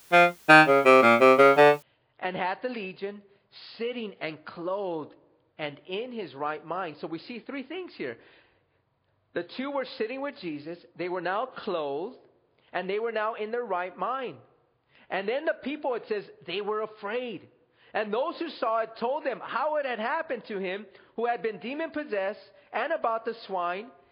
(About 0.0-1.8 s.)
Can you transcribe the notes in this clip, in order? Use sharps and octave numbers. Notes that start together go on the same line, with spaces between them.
F3
D#3
C#3
C3
A#2
C3
C#3
D3